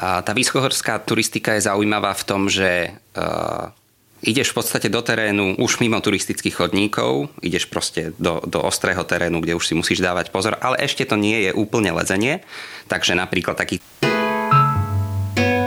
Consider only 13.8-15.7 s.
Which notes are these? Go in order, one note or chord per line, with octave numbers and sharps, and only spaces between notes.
A3 G#4 B4
C#3 E6
G2
B3 C#5